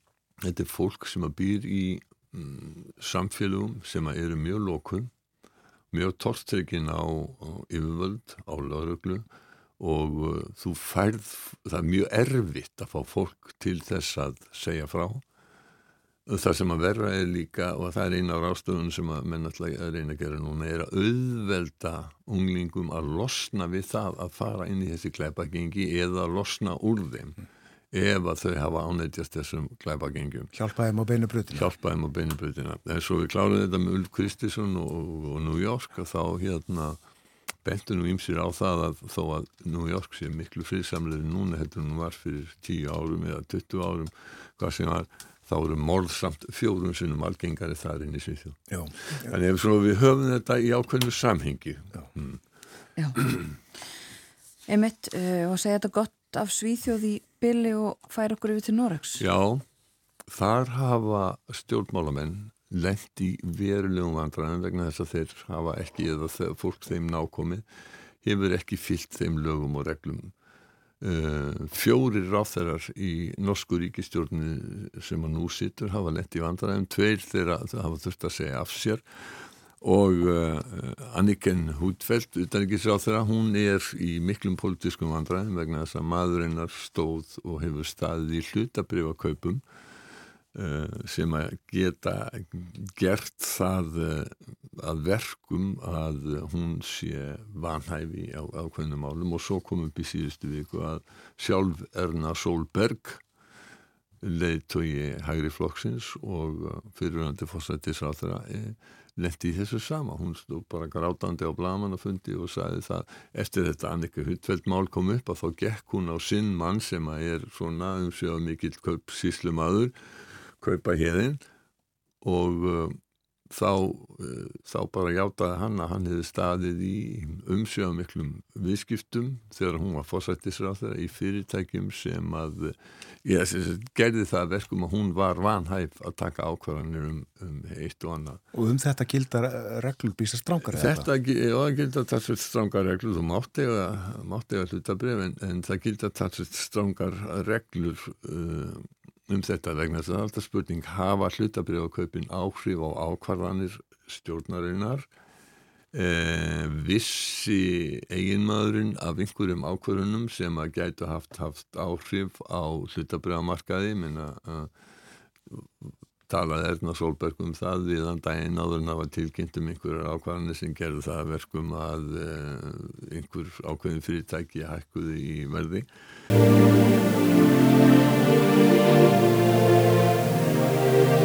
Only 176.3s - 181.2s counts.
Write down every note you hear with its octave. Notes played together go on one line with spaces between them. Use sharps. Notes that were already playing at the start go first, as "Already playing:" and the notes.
Already playing: A2 G3 A#3 D4
C3 F3 A3
C4
D3 G3 A#3 D4
F4
A#2 F3 A3 F4
C3 D#3 A#3
G4